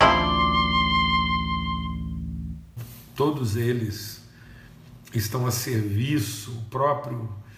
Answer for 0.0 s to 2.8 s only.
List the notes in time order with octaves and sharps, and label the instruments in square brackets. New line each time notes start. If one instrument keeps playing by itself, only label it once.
[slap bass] A1 D2 [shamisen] F3 C4 E4 [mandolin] D5 [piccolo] C6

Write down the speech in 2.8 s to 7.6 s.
todos eles estão a serviço, o próprio